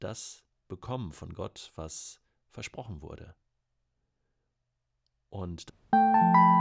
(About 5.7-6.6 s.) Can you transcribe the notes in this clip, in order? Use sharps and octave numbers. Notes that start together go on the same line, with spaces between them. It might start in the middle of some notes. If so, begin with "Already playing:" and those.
A3 G5
A5
F3
B5